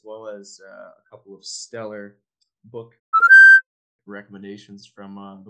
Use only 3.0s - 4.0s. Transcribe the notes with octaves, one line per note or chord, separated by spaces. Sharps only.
E6
F6
G6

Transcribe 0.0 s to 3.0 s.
well as uh, a couple of stellar book